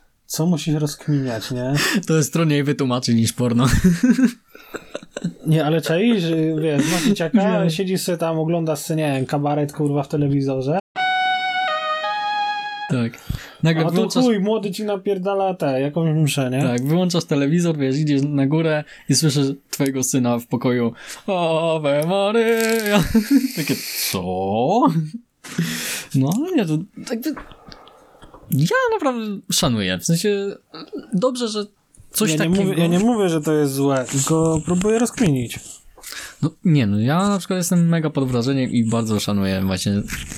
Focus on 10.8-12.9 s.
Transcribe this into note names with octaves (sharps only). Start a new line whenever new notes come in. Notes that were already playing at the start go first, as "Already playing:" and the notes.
F#5
D#5
G#5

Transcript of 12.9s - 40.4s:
Tak. Nagle A tu wyłączasz, chuj, młody ci napierdala te, jakąś mszę, nie? tak, wyłączasz telewizor, wiesz, idziesz na górę i słyszysz twojego syna w pokoju Ave Maria. Takie, co? No, ale nie, to jakby... Ja naprawdę szanuję, w sensie dobrze, że coś ja, nie takiego... mówię, ja nie mówię, że to jest złe, tylko próbuję rozkminić. No nie, no ja na przykład jestem mega pod wrażeniem i bardzo szanuję właśnie